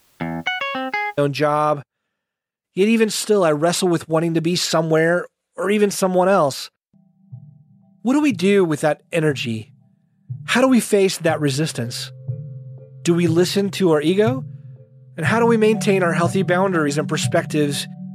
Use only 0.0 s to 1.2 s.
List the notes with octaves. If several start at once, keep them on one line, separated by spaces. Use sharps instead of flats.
E2
F#5
C#5
C4
G#4